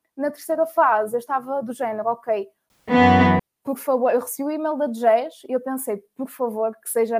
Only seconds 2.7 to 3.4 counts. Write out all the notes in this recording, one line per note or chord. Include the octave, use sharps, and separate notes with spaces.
F#2 E3 B3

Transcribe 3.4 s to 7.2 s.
por favor, eu recebi o e-mail da Jazz e eu pensei, por favor, que seja